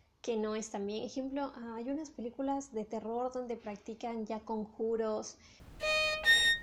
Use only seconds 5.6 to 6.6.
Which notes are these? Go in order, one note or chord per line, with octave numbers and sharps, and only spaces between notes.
D#5
A#6